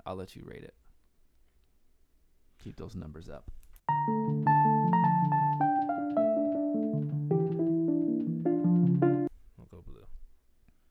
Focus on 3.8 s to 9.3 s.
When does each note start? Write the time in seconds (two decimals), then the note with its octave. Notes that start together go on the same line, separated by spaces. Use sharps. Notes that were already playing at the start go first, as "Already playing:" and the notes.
3.89 D3 A#5
4.08 A3
4.28 D3
4.46 D3 A5
4.65 A3
4.84 F3
4.93 A#5
5.03 D3 A5
5.22 D3
5.32 A5
5.41 D3
5.60 D4 G5
5.79 D4
5.89 F5
5.98 D4
6.17 A3 E5
6.36 D4
6.55 D4
6.75 A3
6.93 D3
7.12 D3
7.31 E3 G4
7.50 E3
7.59 E4
7.69 E3
7.88 D4
8.08 A#3
8.27 E3
8.45 D4 F4
8.64 F3
8.83 C#3
9.02 D4 F4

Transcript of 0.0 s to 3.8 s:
I'll let you rate it. Keep those numbers up.